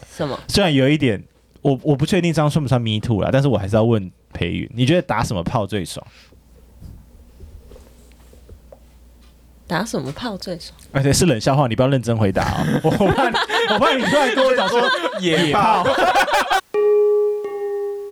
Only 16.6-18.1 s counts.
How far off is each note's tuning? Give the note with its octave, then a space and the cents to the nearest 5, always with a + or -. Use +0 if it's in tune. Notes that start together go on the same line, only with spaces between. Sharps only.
G#4 +5
G#4 -45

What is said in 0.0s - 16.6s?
什么？虽然有一点，我我不确定这样算不算 me too 啦，但是我还是要问培宇，你觉得打什么炮最爽？打什么炮最爽？而且是冷笑话，你不要认真回答哦。我怕你，我怕你突然跟我讲说野炮。